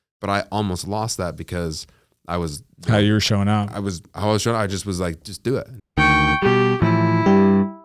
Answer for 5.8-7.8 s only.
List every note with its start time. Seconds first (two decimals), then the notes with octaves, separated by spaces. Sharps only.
5.98 D2 D#3 G5 C#6
6.42 B2 G3 G4
6.82 A2 E3 F3 E4
7.26 G2 G3 G4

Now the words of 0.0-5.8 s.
But I almost lost that because I was How you were showing up. I was how I was showing Up, I just was like, just do it.